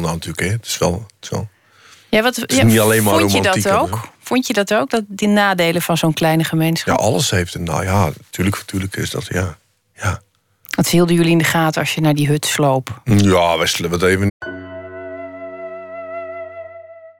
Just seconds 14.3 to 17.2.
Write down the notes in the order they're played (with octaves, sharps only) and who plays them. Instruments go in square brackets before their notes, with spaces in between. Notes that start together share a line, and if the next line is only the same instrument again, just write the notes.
[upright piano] F#2 F#6 [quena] E5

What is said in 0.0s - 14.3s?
nou natuurlijk. Hè. Het is wel. Het is wel... Ja, wat, het is niet alleen maar vond je dat ook? Vond je dat ook? Dat die nadelen van zo'n kleine Ja, gemeenschap? alles heeft een. Nou ja, natuurlijk, natuurlijk is dat. Ja. Ja, Dat hielden jullie in de gaten als je naar die hut sloop. ja we het even